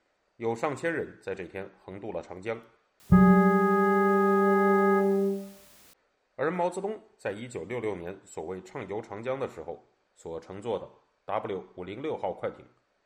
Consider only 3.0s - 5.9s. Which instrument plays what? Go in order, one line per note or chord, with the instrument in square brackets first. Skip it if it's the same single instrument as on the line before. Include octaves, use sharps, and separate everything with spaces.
[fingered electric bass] F#3 [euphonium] G3 [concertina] G#4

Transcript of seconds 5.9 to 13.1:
而毛泽东在一九六六年所谓畅游长江的时候所乘坐的 W 五零六号快艇，